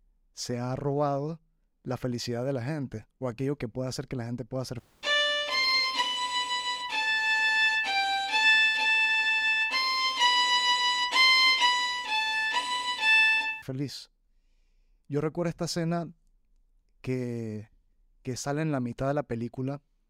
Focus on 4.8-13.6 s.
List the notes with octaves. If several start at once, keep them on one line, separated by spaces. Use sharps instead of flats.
D5
C6
B5
A5
G5
A5
A5
C6
B5
C6
B5
A5
B5
A5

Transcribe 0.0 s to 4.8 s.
se ha robado la felicidad de la gente o aquello que pueda hacer que la gente pueda ser